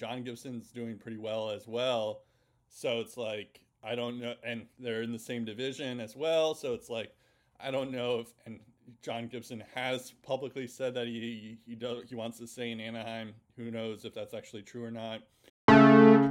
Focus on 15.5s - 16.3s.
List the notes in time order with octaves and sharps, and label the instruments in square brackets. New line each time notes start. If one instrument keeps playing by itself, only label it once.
[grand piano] C#3 [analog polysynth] A3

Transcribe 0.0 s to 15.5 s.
John Gibson's doing pretty well as well. So it's like, I don't know. And they're in the same division as well. So it's like, I don't know if, and John Gibson has publicly said that he, he, does, he wants to stay in Anaheim. Who knows if that's actually true or not.